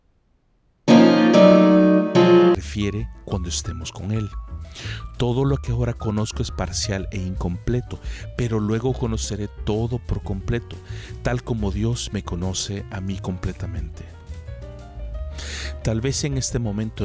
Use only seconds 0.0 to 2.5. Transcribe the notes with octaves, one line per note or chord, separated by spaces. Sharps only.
F3 A#3 C#4 D#4 F4
F#3 A3 D#4 D5
F3 F#3 G#3 F4